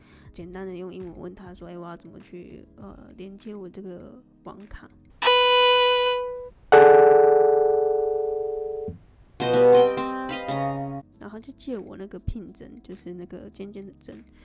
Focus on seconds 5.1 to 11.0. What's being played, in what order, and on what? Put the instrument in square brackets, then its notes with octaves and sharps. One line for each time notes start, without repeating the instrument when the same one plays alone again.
[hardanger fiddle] B4
[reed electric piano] G#4 A4 D5 F#5
[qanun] B2 F3 C5 D#5
G3 B3
C4 D#5 G5
C4
D#5 F5 B5
C#3 A#5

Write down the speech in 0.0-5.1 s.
简单的用英文问他说：“哎，我要怎么去呃连接我这个网卡？”